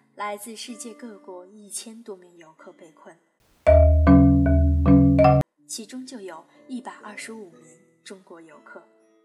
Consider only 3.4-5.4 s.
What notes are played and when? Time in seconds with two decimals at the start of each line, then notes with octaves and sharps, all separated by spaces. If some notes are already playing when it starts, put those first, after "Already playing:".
3.67 D#2 D#5
4.07 C#3 F#3 C#4
4.46 D#2
4.86 C#3 F#3 C#4
5.19 D#5
5.24 C#3 F#5